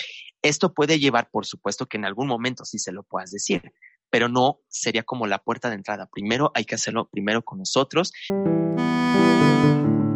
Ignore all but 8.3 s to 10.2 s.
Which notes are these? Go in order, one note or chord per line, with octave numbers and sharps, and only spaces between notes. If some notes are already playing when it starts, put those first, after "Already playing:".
Already playing: G3
E3
B3
G3
E3
D3
D3
A2
A2